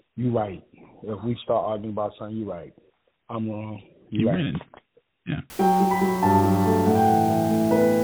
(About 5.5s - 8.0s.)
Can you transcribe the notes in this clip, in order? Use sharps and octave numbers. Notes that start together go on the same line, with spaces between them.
F#3 G5
F#3
B5
F#3
G2 A5
F#3
A3
A2 F#5
G5
E3 F#5
E3
A2
B3 B4